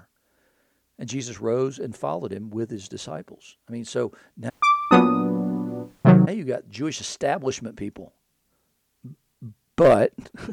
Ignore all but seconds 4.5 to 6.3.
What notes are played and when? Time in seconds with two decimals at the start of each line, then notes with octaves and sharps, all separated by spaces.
4.62 D6
4.91 A#2 F#3 B3 D4 D#6
6.05 C3 D#3 F#3